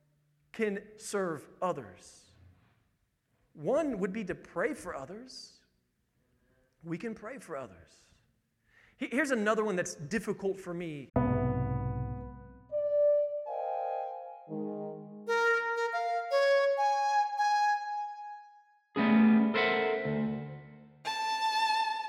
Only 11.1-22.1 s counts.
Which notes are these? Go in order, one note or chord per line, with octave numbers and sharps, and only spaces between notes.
B1 G#2 C3 B3
D5
A#4 C5 D#5 F5 G5 G#5
D#3 G#3
A#4
A#4
F5
C#5
G#5
G#5
G3 A3 B3 C#4 G#4
A4 A#4 C5 C#5 E5 F#5
D2
A5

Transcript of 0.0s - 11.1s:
can serve others? One would be to pray for others we can pray for others. Here's another one that's difficult for me.